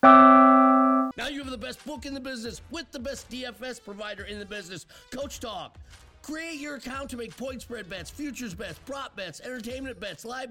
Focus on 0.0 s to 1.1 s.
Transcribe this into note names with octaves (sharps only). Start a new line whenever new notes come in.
C4 C#5 E5 G5 D6 E6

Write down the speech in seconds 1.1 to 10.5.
Now you have the best book in the business with the best DFS provider in the business, Coach Talk. Create your account to make point spread bets, futures bets, prop bets, entertainment bets, live